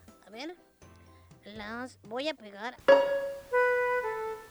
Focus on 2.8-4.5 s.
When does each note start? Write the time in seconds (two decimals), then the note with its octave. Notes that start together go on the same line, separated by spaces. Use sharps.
2.88 C#5 A#5
3.52 B4
4.03 A4